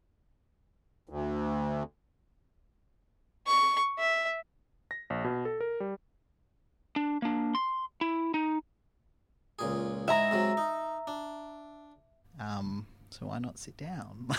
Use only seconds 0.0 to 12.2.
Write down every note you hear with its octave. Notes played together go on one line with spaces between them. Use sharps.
D2
C#6
E5
A#6
A#1
B2
A4
A#4
G3
D4
A#3 D4
C6
E4
D#4
C#2 A#2 G#4
G#2 G#3 E4 E5 A#5
G#2 C3 F#3
D#4
D4